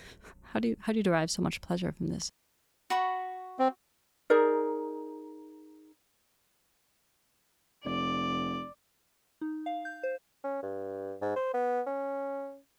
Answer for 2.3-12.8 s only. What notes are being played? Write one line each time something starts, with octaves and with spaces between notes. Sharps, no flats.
F#4 B5 C#6
C4
D#4 G#4 A#4 D5
F1 D5
D#4
F5
G6
C5
C#4
G2
G#2
C5
B3
C#4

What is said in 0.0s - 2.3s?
how do you, how do you derive so much pleasure from this?